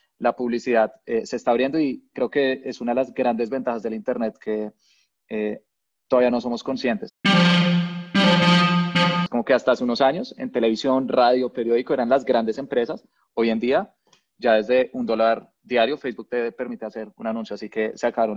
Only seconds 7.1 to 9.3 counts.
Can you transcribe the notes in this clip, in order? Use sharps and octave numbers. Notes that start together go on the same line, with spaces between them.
G3
F3
G3
F3
F3
F3